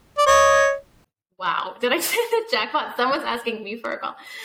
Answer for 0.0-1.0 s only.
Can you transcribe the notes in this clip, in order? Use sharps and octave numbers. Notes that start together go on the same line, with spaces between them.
D5
C#5 D#5